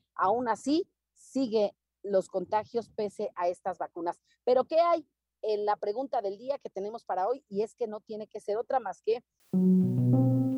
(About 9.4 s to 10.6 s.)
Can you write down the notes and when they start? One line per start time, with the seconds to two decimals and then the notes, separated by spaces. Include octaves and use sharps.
9.53 F#3
9.83 B2
9.98 B2
10.13 C4